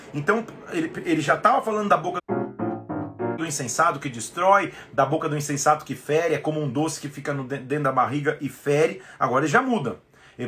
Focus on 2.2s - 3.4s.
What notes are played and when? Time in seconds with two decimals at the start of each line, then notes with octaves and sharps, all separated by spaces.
2.28 C2 B2 G#3 C#4 F4
2.59 A#1 A2 F3
2.89 A1 G2 D#3
3.19 A#2 F#3 A#3 D4